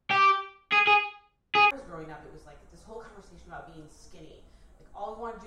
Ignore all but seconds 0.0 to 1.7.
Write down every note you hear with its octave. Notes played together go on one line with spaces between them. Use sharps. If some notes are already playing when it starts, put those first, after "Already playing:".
G4
G#4
G#4
G#4